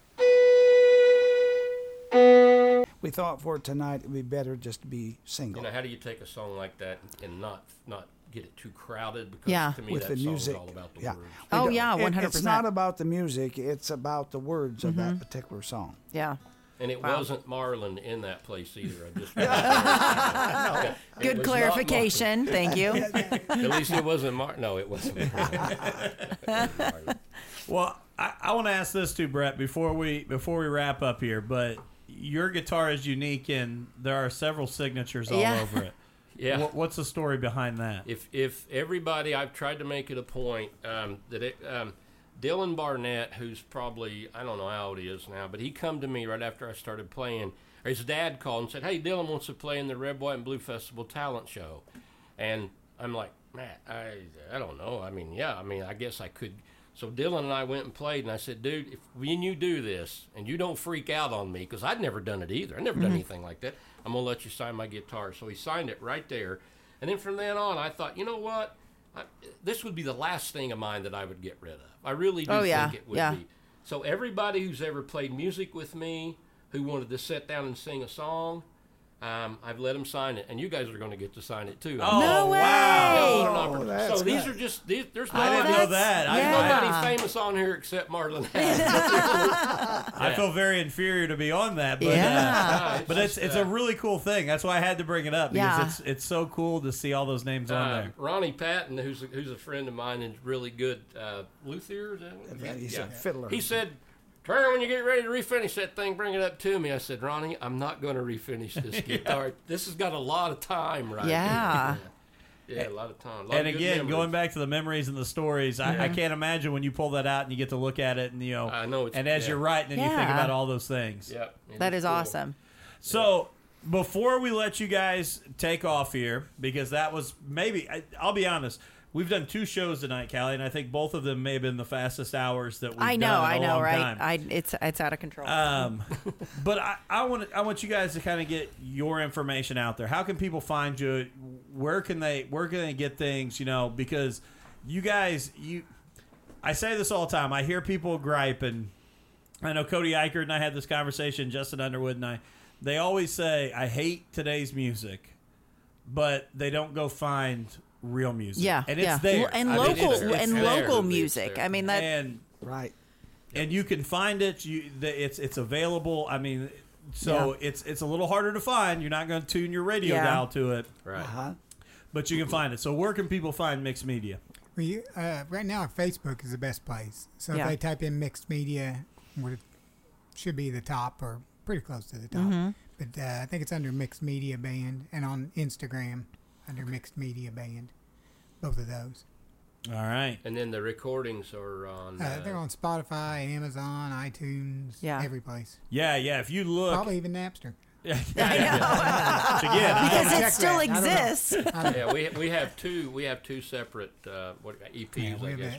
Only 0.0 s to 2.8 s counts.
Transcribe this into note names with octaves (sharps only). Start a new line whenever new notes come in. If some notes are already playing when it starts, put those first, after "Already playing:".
B4
B3